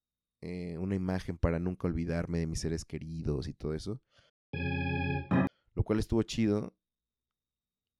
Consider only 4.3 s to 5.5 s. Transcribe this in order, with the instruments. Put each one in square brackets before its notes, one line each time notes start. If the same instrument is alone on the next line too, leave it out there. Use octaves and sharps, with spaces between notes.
[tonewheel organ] F2 C#3 G#5
[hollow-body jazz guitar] F#2 C3 [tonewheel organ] C#4 E4 D#5